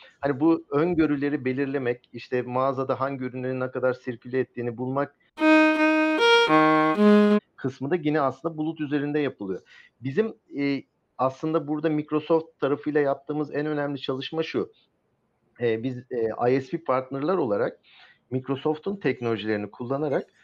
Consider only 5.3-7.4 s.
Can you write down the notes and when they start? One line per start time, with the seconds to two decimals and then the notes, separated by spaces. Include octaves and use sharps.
5.41 D#4
5.78 D#4
6.20 A#4
6.50 D#3
6.97 G#3